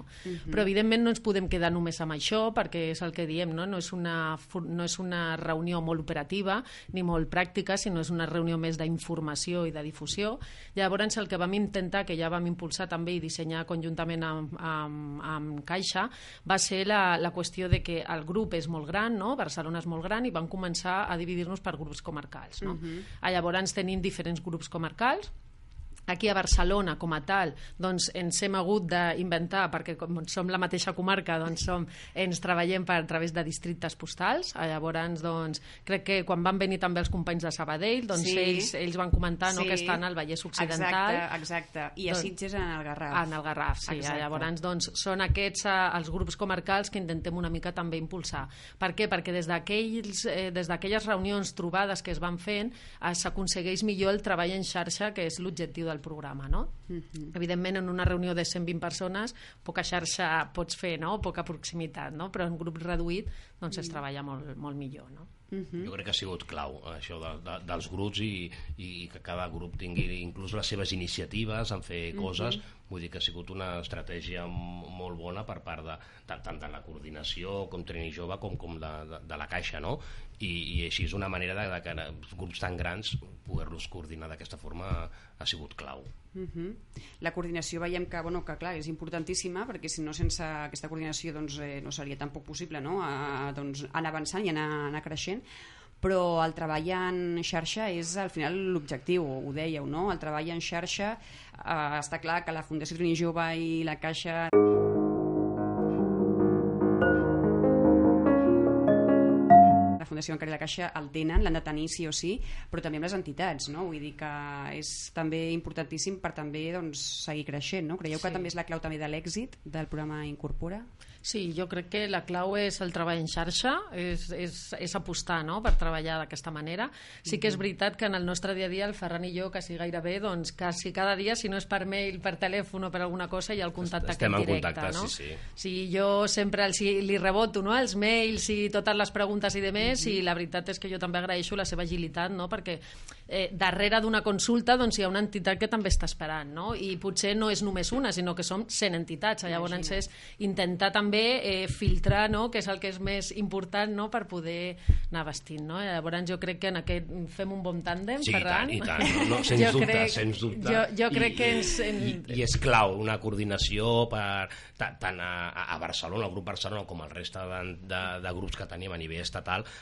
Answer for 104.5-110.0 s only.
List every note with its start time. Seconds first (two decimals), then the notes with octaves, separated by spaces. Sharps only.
104.53 G#2 G#4
104.73 G#1
104.95 G#2
105.16 G#1
105.36 G#2
105.57 G#2
105.77 G#1
105.98 G3
106.19 G#1
106.39 G#1
106.60 G#1
106.81 G#1
107.01 D#2 C5
107.22 D#3
107.43 G#3
107.64 C4
107.84 D#2
108.04 D#2
108.26 C#4
108.46 A#2
108.67 C#4
108.87 G#3 D#5
109.08 C#4
109.29 C#4
109.50 G2 F5
109.70 G2